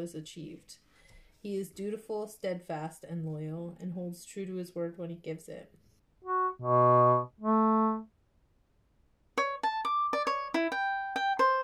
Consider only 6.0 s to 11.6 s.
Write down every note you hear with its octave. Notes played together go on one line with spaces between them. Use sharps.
F#4
B2
A3
C#5
A5
D6
D5
C#5
E4
G5
G5
C5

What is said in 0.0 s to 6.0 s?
is achieved. He is dutiful, steadfast, and loyal, and holds true to his word when he gives it.